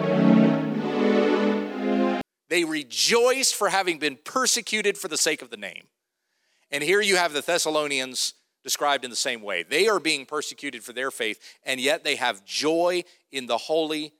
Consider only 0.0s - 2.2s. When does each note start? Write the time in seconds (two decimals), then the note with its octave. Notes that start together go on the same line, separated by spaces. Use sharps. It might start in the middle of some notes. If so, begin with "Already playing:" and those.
Already playing: D#3 F#3 A3 C#4
0.65 G#3 B3 D4 F#4 A4
1.61 G#3 C4 F4